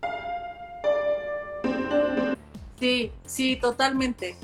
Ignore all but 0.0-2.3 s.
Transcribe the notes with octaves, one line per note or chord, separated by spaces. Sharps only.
F5
D5
C4
D4
C4